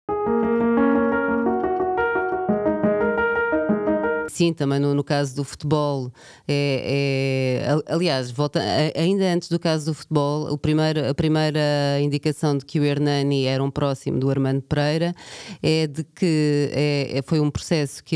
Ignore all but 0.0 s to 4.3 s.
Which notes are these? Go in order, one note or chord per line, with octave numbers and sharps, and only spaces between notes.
G#4
A#3
A#3
A#3
C#4
C#4
A#4
A#3
F#4
F#4
F#4
A#4
F#4
F#4
G#3
D#4
G#3
A#4
A#4
A#4
D#4
G#3
D#4
A#4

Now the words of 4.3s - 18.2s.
sim, também no, no, caso do futebol, é, é, aliás, volta, ainda antes do caso do futebol, o primeiro, a primeira indicação de que o Hernani era um próximo do Armando Pereira é de que é, é, foi um processo que